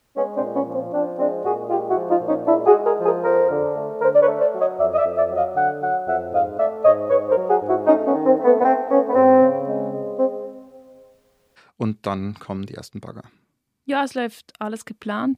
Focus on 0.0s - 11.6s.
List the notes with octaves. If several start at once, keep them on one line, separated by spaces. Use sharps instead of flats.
G#3 B3 C#4
C4 D4
A#2
B3 C#4
F3
C4
F3 C4 D4
G#3 C4 D4
A#2 F#4 G#4
G#3 F4 G4
E4 F#4
F3
D#4 F4
A#2
C#4 D#4
G#3 D4 E4
F#4 G#4
G#3
G#4 A#4
F3
G#4 A#4
F2 A#4 C5
D3
A3
D3 A#4 C5
D5
B4 C#5
A3
C5 D5
F#3
C#5 D#5
F2 D5 E5
D#5
D5 E5
F2
D5 E5
F#3
D#5 F5
D3 F#5
F#3 F#5
F2 E5 F#5
G#2 D#5 F5
A3 D5 E5
G#2 C#5 D#5
G#2 B4 C#5
A#4 C5
F#3
F#4 G#4
G#2
E4 F#4
A3 C#4 D#4
B3 C#4
D#3
C4
A3
B3
B3
A3 C4
A3 B3 C#4
B3
G#2 C4
C#3
G#3
G#3
C4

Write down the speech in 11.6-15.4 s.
und dann kommen die ersten Bagger. Ja, es läuft alles geplant.